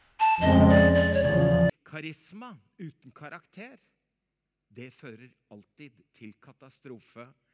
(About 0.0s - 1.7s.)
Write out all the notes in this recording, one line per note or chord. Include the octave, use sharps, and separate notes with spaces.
A5
F2 C#3 F3 G#3 C4 D#5
D5
D5
C#5
E2 C#3 F3 D5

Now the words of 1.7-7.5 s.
karisma uten karakter det fører alltid til katastrofe.